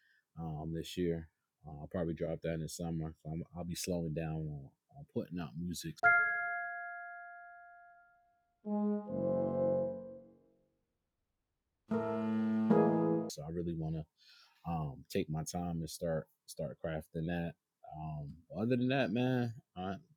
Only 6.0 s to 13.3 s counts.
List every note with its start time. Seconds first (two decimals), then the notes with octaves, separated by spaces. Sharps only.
6.03 F5 F6 G#6 C7
8.66 G#3
9.08 F#1 E3 C5
11.91 A2 A3 A#4
12.70 E3 G#3 A#3 G#4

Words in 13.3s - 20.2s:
So I really want to um, take my time and start start crafting that. Um, other than that, man, I,